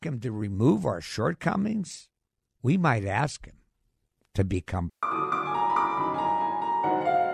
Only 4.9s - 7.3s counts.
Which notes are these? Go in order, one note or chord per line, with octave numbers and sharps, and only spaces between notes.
D6
D#2 D3 F#3 D#6
D6
G#5
A#5
B5
D6
F#2 D#3 F#3 B5
G#5
A#5
G#5
A#5
G#2 D#3 F#3 F#5
F#5
F5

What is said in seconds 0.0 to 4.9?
him to remove our shortcomings, we might ask him to become